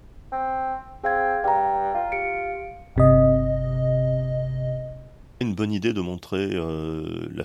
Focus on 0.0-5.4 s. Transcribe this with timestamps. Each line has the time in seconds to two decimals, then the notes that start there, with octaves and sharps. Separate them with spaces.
0.32 C4
1.04 C4 G#4 F5 G#6
1.44 G2 G5 A#5
1.95 F4
2.12 G4 C#7 D7
2.96 G1 C3 D#5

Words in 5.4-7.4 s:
une bonne idée de montrer la